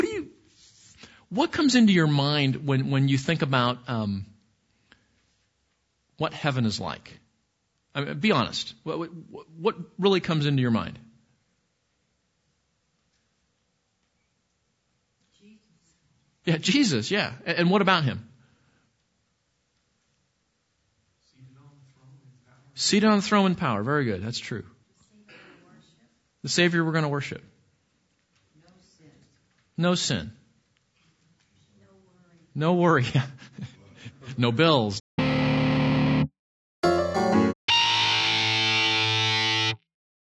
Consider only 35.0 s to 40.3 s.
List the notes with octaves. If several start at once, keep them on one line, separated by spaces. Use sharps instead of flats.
D2 C4
F2 F4 C#5 E5
D5
A2 F#3 G3
F#2 A2 C#4
A2 A#5